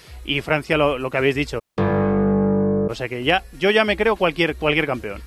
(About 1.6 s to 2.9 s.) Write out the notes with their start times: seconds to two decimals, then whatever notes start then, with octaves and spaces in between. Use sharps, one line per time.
1.78 G1